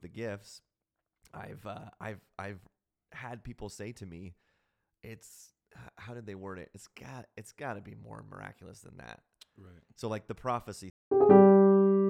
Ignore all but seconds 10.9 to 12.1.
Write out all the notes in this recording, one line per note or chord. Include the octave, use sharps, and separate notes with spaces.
G4
G#4
G3 G4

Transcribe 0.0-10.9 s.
the gifts I've uh, I've I've had people say to me it's how did they word it it's got it's got to be more miraculous than that Right. so like the prophecy